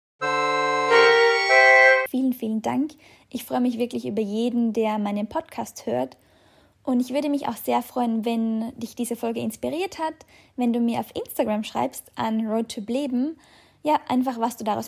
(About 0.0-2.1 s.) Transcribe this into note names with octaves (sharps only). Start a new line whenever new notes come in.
D3 C5 E6
G4 A#4 C#6
C5 E5 G5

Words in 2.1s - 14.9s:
vielen, vielen Dank. Ich freue mich wirklich über jeden, der meinen Podcast hört und ich würde mich auch sehr freuen, wenn dich diese Folge inspiriert hat, wenn du mir auf Instagram schreibst an Road to Leben, ja, einfach was du daraus